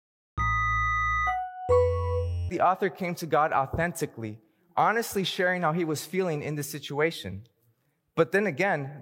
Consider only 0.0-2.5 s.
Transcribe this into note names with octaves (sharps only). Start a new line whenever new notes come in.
A1 D#6 B6
F#5
F2 B4 B5 C#6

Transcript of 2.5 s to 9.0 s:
the author came to God authentically, honestly sharing how he was feeling in this situation. But then again,